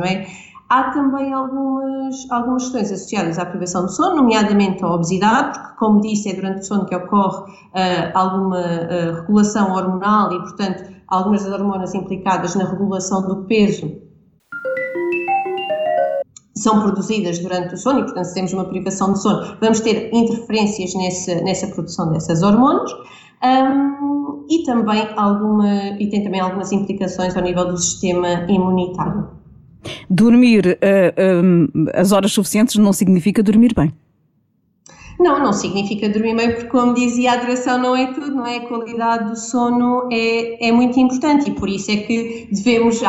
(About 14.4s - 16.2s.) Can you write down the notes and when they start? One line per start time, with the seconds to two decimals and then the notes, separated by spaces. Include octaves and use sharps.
14.52 F6
14.65 C5
14.77 B6
14.95 F4
15.12 E7
15.28 G5
15.45 F#4
15.58 F7
15.70 D#5
15.86 F5
15.98 C#5